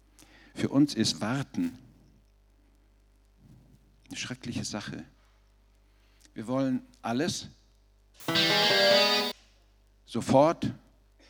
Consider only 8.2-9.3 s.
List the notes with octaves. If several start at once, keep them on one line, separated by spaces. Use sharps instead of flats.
E3
G3
G#3
A#3
G3
G#3 B3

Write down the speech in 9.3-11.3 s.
sofort